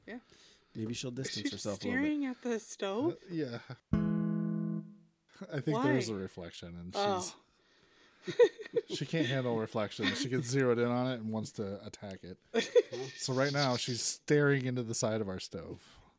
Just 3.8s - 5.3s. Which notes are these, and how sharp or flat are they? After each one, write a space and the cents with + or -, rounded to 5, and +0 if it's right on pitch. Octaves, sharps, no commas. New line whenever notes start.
E3 +0 G#3 +15